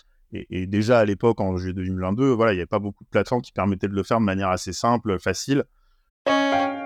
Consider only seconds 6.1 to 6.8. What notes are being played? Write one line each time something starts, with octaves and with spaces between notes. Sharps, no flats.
C#4 C#5 D#5
F5 G5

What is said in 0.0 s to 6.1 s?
et, déjà à l'époque, en juillet 2022, voilà, il n'y avait pas beaucoup de plateformes qui permettaient de le faire de manière assez simple, facile.